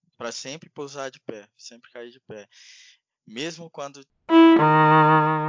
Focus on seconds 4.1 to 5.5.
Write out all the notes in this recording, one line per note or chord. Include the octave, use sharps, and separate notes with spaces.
E4
D#3